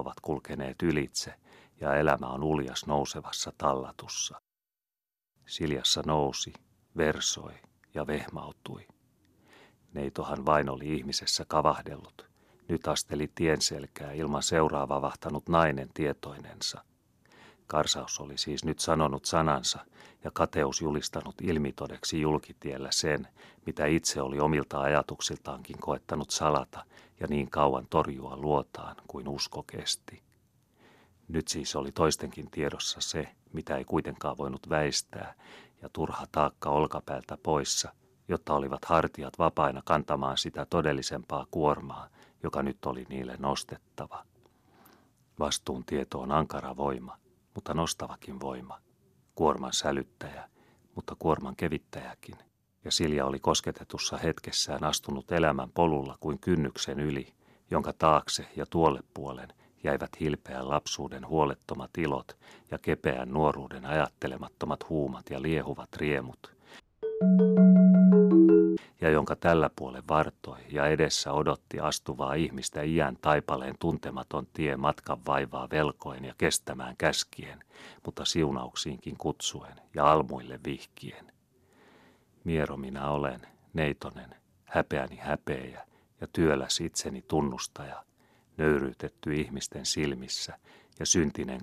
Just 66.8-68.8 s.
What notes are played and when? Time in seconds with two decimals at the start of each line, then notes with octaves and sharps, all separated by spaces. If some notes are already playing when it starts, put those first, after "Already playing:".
67.03 A4
67.21 F#3
67.39 A4
67.57 F#3
67.76 F#3
67.94 F#3
68.12 G#4
68.31 E4
68.49 G#4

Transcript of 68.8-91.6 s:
ja jonka tällä puolen vartoi ja edessä odotti astuvaa ihmistä iän taipaleen tuntematon tie matkan vaivaa velkoen ja kestämään käskien, mutta siunauksiinkin kutsuen ja almuille vihkien. Miero minä olen, neitonen, häpeäni häpeä ja työläs itseni tunnustaja, nöyryytetty ihmisten silmissä ja syntinen